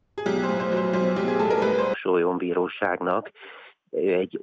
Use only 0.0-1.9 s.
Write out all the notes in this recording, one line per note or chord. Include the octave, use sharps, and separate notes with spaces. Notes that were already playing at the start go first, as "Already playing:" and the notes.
G#4
B1 G4
C5
A2
C5
F#3
C5
B1 C5
B1 G4
G#4
A2 A4
A#4
C2 B4
C5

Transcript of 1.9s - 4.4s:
Sólyom egy,